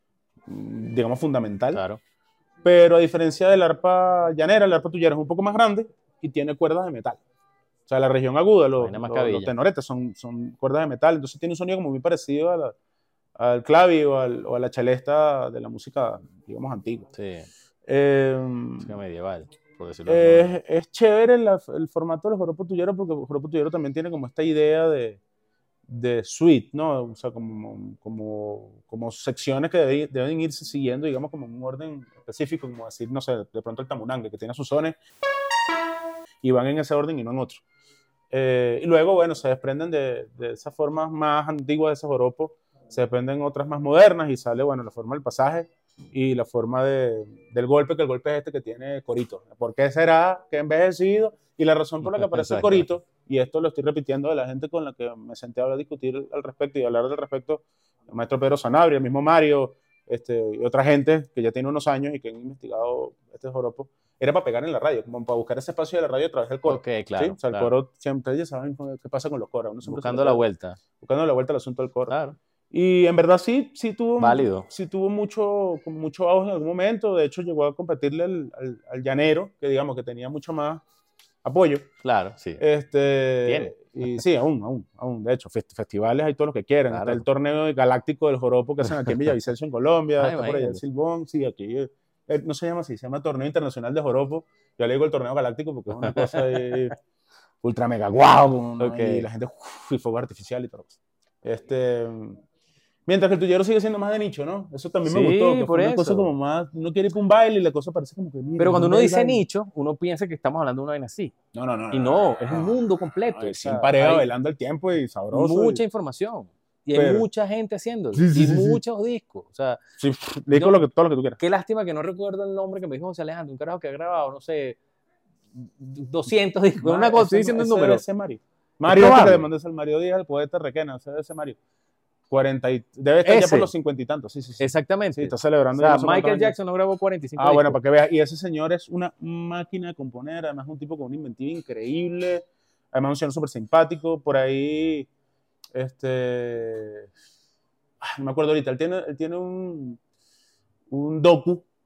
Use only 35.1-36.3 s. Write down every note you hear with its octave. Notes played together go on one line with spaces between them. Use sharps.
C#5
A#5
E4